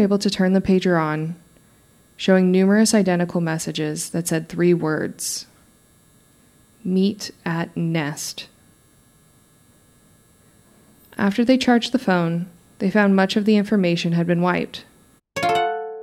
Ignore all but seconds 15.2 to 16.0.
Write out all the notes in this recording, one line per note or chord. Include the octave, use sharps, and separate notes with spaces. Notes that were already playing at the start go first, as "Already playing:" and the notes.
C#5
F4
A4
F#5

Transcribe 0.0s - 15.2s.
able to turn the pager on, showing numerous identical messages that said three words Meet at Nest. After they charged the phone, they found much of the information had been wiped,